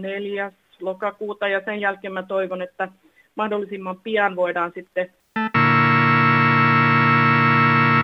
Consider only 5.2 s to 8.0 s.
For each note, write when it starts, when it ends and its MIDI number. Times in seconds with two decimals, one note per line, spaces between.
5.36 5.47 57
5.54 8.01 46
5.54 8.01 50
5.54 8.01 58
5.54 8.01 64
5.54 8.01 85
5.54 8.01 88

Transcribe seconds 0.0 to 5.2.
4. lokakuuta ja sen jälkeen mä toivon, että mahdollisimman pian voidaan sitten